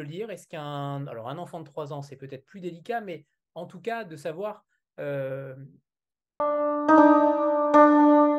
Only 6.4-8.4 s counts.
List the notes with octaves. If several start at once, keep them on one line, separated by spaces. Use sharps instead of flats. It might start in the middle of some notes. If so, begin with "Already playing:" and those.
Already playing: D4
D#4
D4
D4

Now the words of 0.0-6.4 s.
lire? Est-ce qu'un alors un enfant de 3 ans, c'est peut-être plus délicat, mais en tout cas de savoir euh,